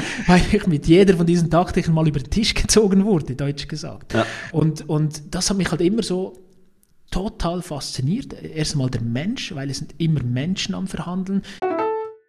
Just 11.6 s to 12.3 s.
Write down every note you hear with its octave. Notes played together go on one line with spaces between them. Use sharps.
F#4
E4
A4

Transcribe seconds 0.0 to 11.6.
weil ich mit jeder von diesen Taktiken mal über den Tisch gezogen wurde, deutsch gesagt. Ja. Und, und das hat mich halt immer so total fasziniert. Erstmal der Mensch, weil es sind immer Menschen am Verhandeln.